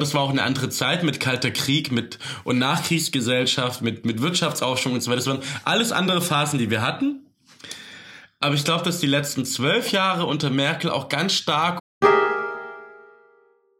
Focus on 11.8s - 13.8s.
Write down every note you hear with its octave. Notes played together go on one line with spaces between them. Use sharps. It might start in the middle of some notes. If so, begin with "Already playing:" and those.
G4 G#4 A#4 E5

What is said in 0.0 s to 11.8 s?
es war auch eine andere Zeit mit kalter Krieg, mit und Nachkriegsgesellschaft, mit mit Wirtschaftsaufschwung und so weiter. Das waren alles andere Phasen, die wir hatten. Aber ich glaube, dass die letzten zwölf Jahre unter Merkel auch ganz stark